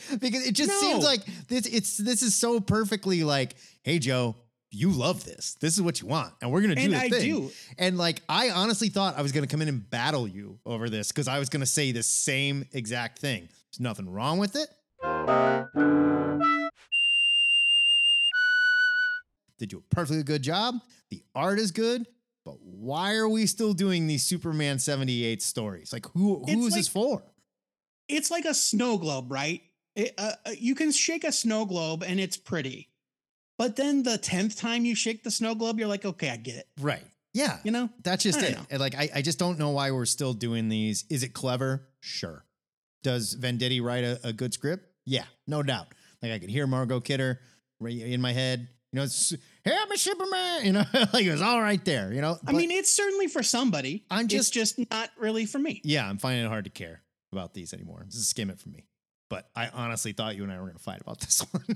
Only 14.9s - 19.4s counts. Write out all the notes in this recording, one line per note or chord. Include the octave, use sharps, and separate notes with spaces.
D#2 F4 C5
C3 A#3 D#5 E5 D#6
F#6
F#2 B2 D3 D4 F#6
E5
F7
F#6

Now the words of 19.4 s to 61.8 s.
They do a perfectly good job. The art is good. But why are we still doing these Superman 78 stories? Like, who who It's is this for? It's like a snow globe, right? It, uh, uh, you can shake a snow globe and it's pretty. But then the 10th time you shake the snow globe, you're like, okay, I get it. Right. Yeah. You know? That's just it. know. Like, I, I just don't know why we're still doing these. Is it clever? Sure. Does Venditti write a, a good script? Yeah, no doubt. Like I could hear Margot Kidder in my head. You know, it's, hey, I'm a Superman. You know, like it was all right there. You know, I mean, it's certainly for somebody. I'm just- it's just not really for me. yeah, I'm finding it hard to care about these anymore. A skim it for me. But I honestly thought you and I were going to fight about this one.